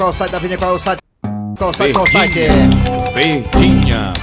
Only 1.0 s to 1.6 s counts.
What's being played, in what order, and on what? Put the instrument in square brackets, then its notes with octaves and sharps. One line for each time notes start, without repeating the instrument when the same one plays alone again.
[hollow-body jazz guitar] G#2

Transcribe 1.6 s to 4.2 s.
Qual é o site? Qual é o site? Verdinha.